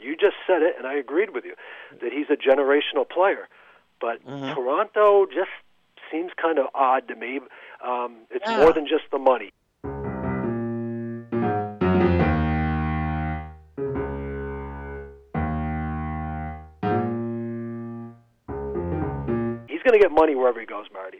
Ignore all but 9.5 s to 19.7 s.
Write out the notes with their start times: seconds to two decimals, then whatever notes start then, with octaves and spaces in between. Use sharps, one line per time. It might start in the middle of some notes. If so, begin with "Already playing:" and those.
9.84 C#2 C#3
10.04 C2 C3
10.23 C2 C3
10.43 A#2
11.32 A#2
11.42 G#2
11.81 F#2 F#3
11.95 F#3
12.00 F2 F3
12.19 D#2 D#3
13.78 C#3
13.86 C3
13.95 C#2 C#3
15.34 D#2 D#3
16.83 G#2
16.91 A#2
18.48 C#2 C#3
18.75 F2 F3
18.92 D#3
19.01 C#2 C#3
19.28 A#2